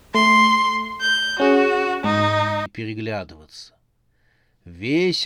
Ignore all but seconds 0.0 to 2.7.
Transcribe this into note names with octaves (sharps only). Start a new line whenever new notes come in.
A3 C6
G6
C#4 F#4 G#4
G#2 D#4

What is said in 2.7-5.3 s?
переглядываться. Весь